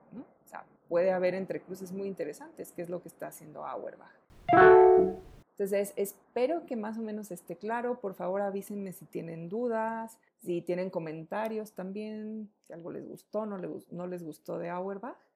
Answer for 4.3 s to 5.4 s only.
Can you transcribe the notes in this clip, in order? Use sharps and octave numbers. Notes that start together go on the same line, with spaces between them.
E4 F#4 A4 F5